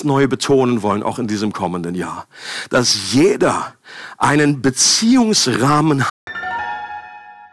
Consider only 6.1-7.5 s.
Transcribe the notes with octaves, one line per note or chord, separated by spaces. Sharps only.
A6
F6
F#5
A#5
G#5